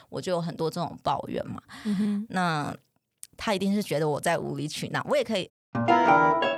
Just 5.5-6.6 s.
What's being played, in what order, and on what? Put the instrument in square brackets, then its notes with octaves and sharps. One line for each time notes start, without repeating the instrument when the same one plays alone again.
[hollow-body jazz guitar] A#2
[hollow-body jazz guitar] B3 F4 F5 [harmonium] E4 A#4
[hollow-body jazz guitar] E2 D3 G5
C#5 E5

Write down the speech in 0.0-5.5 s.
我就有很多这种抱怨嘛。那。他一定是觉得我在无理取闹，我也可以。